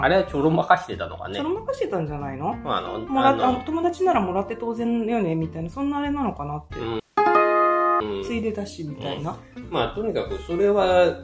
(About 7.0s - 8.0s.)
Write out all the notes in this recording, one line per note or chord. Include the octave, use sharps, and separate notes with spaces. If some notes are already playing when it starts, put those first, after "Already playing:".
G#4
F4
D#5